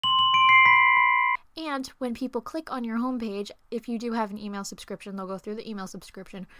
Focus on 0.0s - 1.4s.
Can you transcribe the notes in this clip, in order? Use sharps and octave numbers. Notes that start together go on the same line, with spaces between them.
C6 F#7
F#7
C6 D7
C7
B5 B6
B5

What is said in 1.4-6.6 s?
And when people click on your homepage, if you do have an email subscription, they'll go through the email subscription.